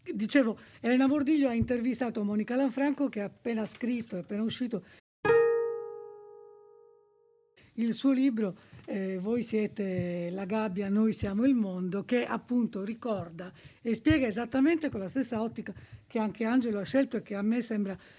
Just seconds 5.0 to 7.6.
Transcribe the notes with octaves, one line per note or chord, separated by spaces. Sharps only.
G#4 A#4